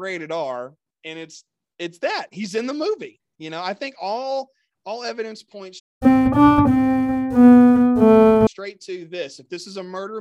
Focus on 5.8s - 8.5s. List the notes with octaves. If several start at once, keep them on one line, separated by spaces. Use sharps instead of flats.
C4
D4
C4
B3
A3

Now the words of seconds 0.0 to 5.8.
rated R. And it's it's that he's in the movie. You know, I think all all evidence points